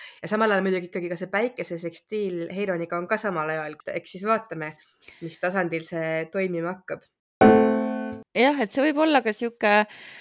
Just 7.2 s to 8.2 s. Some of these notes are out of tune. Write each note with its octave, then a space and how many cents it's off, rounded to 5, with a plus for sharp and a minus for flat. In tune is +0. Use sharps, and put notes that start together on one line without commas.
A3 +0 C4 +0 F#5 +30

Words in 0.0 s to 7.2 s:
ja samal ajal muidugi ikkagi ka see päikese sekstiil Heironiga on ka samal ajal, eks siis vaatame, mis tasandil see toimima hakkab.